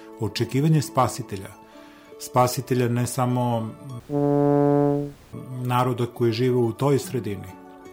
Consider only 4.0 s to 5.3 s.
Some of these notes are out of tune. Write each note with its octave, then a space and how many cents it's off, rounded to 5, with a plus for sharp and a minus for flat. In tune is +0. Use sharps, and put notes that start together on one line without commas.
D3 -35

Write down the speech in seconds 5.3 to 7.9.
naroda koji žive u toj sredini,